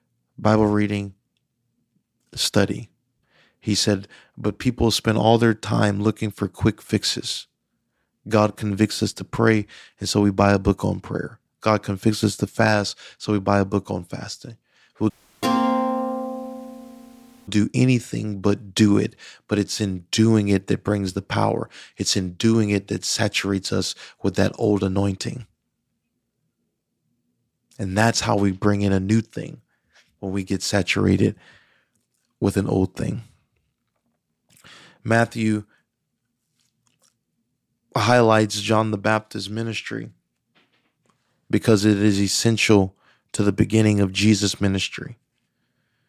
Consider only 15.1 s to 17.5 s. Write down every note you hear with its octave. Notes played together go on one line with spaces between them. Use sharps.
A#3 C4 F5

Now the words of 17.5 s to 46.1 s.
do anything but do it, but it's in doing it that brings the power. It's in doing it that saturates us with that old anointing. And that's how we bring in a new thing when we get saturated with an old thing. Matthew highlights John the Baptist's ministry because it is essential to the beginning of Jesus' ministry.